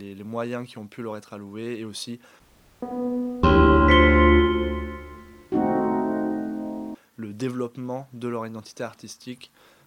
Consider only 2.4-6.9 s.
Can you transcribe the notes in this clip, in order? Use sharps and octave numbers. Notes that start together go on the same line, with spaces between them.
B3
D2 E4 G4 C#5 C6
F4 C5 B6 C#7 G7
A3 C4 D#4 F#4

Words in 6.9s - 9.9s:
le développement de leur identité artistique